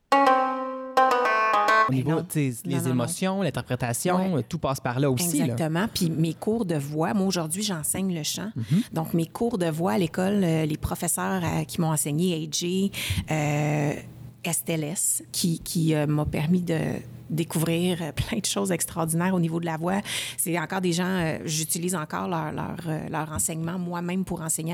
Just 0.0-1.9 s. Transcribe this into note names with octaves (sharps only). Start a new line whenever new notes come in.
C#4
C4
C4
B3
A3
G#3
A3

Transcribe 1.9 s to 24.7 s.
Ben niveau Non, les non, émotions, l'interprétation, Ouais. tout passe par là aussi. là. Exactement. Puis mes cours de voix, moi aujourd'hui j'enseigne le chant. Mhm. Donc mes cours de voix à l'école, euh, les professeurs euh, qui m'ont enseigné, AJ, Estelles, qui, qui euh, m'a permis de découvrir euh, plein de choses extraordinaires au niveau de la voix. C'est encore des gens, euh, j'utilise encore leur, leur, leur enseignement moi-même pour enseigner